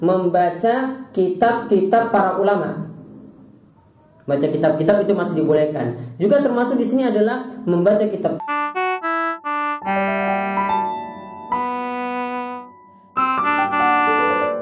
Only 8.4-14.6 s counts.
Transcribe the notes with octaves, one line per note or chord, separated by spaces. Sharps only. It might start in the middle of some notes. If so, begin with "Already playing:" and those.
Already playing: A5
D4
F#4
E4
D4
A5
G3 G5
D5
E5
F#5
G5
B5
A5
B3 B5
C4 E6
D6
D4
G5
D4
F#5
A4
B4
C5
D5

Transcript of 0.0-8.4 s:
membaca kitab-kitab para ulama. Baca kitab-kitab itu masih dibolehkan. Juga termasuk di sini adalah membaca kitab